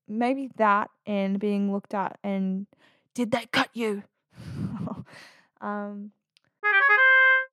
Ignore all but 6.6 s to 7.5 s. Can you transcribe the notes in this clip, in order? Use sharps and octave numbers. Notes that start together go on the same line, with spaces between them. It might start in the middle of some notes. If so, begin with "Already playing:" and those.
G#4
G4
C#5
G#4
C5